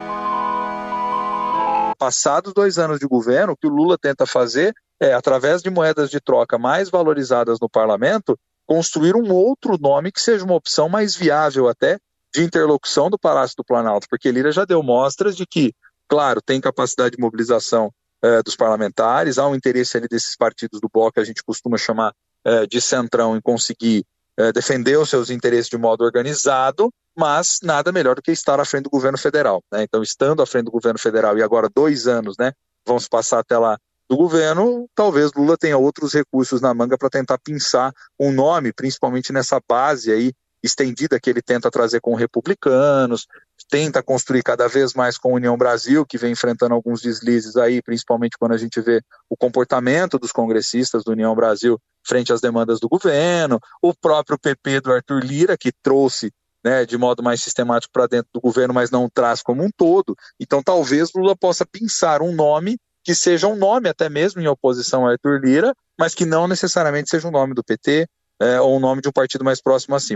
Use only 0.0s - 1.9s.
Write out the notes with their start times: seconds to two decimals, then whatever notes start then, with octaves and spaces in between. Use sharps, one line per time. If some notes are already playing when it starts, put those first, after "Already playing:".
Already playing: E3 G#3 B3
0.09 C6
0.25 C6
0.33 B5
0.92 B5
1.12 C6
1.33 B5
1.52 F3 A3 C4 E4 B5
1.59 A5
1.67 G#5
1.75 A5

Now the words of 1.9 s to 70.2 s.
passados dois anos de governo, o que o Lula tenta fazer é, através de moedas de troca mais valorizadas no parlamento, construir um outro nome que seja uma opção mais viável até de interlocução do Palácio do Planalto, porque Lira já deu mostras de que, claro, tem capacidade de mobilização eh, dos parlamentares, há um interesse ali desses partidos do bloco que a gente costuma chamar eh, de centrão em conseguir é, defender os seus interesses de modo organizado, mas nada melhor do que estar à frente do governo federal. Né? Então, estando à frente do governo federal e agora dois anos, né, vamos passar até lá do governo, talvez Lula tenha outros recursos na manga para tentar pensar um nome, principalmente nessa base aí estendida que ele tenta trazer com republicanos, tenta construir cada vez mais com a União Brasil, que vem enfrentando alguns deslizes aí, principalmente quando a gente vê o comportamento dos congressistas do União Brasil frente às demandas do governo, o próprio PP do Arthur Lira, que trouxe né, de modo mais sistemático para dentro do governo, mas não traz como um todo. Então, talvez Lula possa pensar um nome que seja um nome até mesmo em oposição a Arthur Lira, mas que não necessariamente seja um nome do PT, é, ou o nome de um partido mais próximo assim,